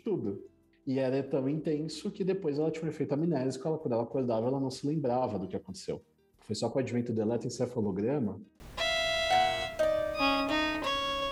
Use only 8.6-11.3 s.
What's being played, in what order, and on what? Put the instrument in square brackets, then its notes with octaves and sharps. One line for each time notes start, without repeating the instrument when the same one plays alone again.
[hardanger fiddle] E5 F5
[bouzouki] A#2 F#5
D#4 D5
[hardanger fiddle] C#4 D#6
[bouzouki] A3 [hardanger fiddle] D#4
[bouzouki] C#4 [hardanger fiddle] C#5